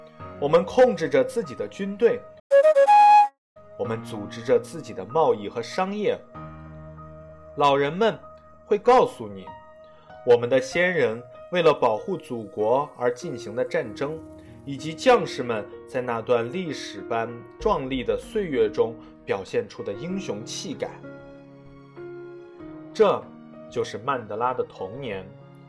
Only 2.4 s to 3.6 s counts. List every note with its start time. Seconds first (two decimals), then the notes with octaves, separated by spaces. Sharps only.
2.52 C#5
2.63 D#5
2.75 C#5
2.87 G#5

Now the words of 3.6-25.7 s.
我们组织着自己的贸易和商业。老人们会告诉你，我们的先人为了保护祖国而进行的战争，以及将士们在那段历史般壮丽的岁月中表现出的英雄气概。这就是曼德拉的童年。